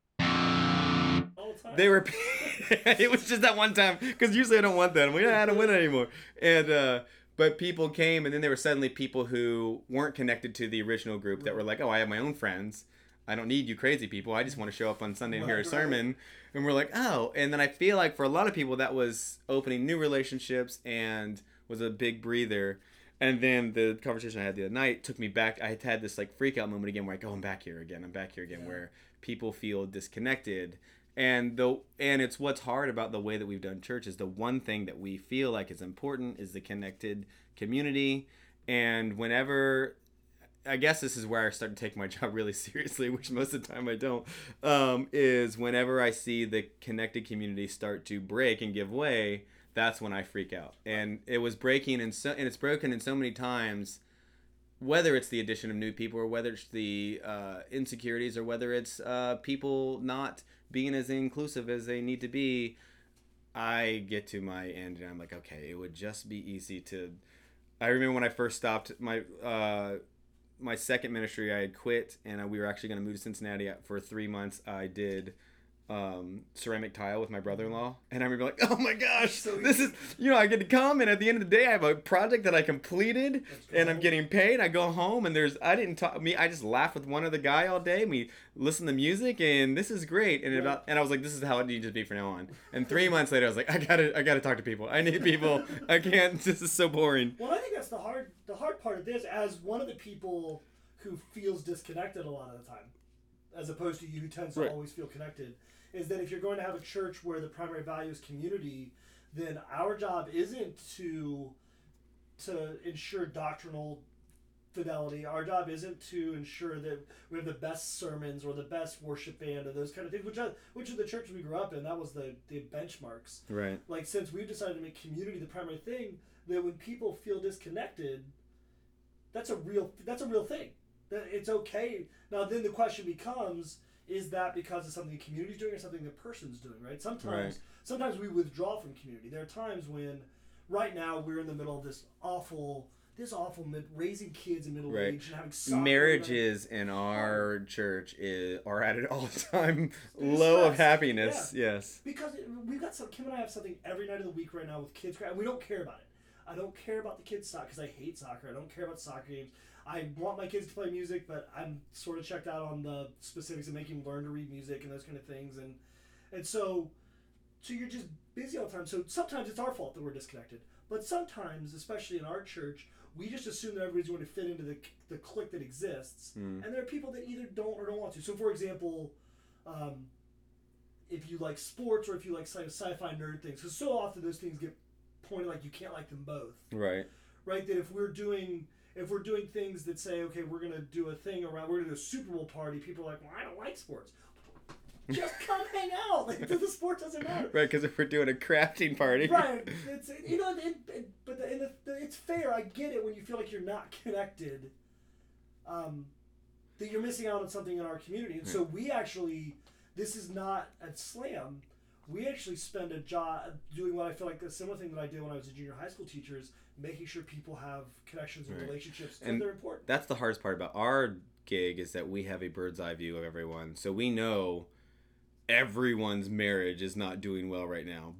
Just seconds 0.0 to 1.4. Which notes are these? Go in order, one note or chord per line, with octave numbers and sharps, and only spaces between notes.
F2 D3